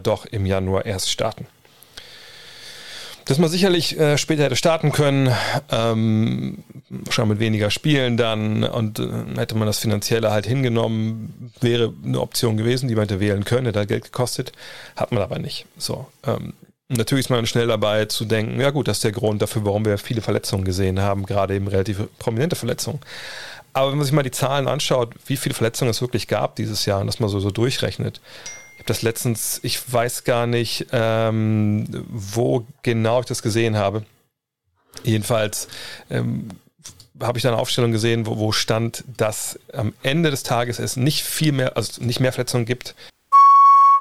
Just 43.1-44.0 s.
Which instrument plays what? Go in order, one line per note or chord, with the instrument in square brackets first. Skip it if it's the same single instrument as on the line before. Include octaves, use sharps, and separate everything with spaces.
[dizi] C#6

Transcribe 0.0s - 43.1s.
doch im Januar erst starten. Dass man sicherlich äh, später hätte starten können, ähm, schon mit weniger Spielen dann und äh, hätte man das Finanzielle halt hingenommen, wäre eine Option gewesen, die man hätte wählen können, hätte Geld gekostet, hat man aber nicht. So, ähm, natürlich ist man schnell dabei zu denken, ja gut, das ist der Grund dafür, warum wir viele Verletzungen gesehen haben, gerade eben relativ prominente Verletzungen. Aber wenn man sich mal die Zahlen anschaut, wie viele Verletzungen es wirklich gab dieses Jahr und das mal so, so durchrechnet, ich habe das letztens, ich weiß gar nicht, ähm, wo genau ich das gesehen habe. Jedenfalls ähm, habe ich da eine Aufstellung gesehen, wo, wo stand, dass am Ende des Tages es nicht viel mehr, also nicht mehr Verletzungen gibt